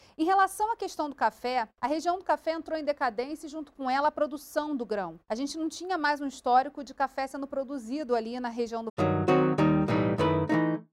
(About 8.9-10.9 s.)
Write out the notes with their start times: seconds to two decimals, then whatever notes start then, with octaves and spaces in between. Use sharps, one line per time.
8.98 G2 D#3 F#3
9.28 D#3 F#3 C4 F#4
9.58 D#2 D#3 G3 D#4
9.88 B1 A2 E3 G3 D#4
10.18 F#2 D#3 A3 E4 B4
10.49 E3 A3 D#4